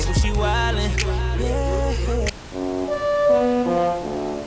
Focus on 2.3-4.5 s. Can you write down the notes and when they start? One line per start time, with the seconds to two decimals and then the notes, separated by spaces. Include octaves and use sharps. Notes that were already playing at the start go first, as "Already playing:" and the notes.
2.52 F#2
2.88 D5
3.30 B3
3.66 F3
4.02 D2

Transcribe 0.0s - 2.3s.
Ooh, she wildin', yeah,